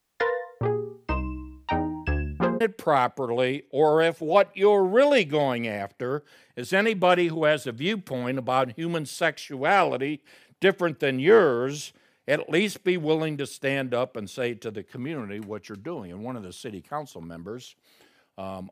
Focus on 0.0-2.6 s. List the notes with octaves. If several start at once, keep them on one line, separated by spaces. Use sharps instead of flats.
A#4 B4 F5 C6 A6 A#6
A#2 G4 G#4
C2 D#4 C6 E7
E2 D#4 G5 A#5
D2 G#6 E7
F3 G3 A#3 F4 G#4 C5